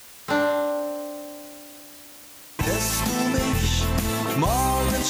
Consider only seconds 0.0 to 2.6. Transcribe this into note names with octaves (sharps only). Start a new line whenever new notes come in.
C4 D4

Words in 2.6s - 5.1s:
lässt du mich morgen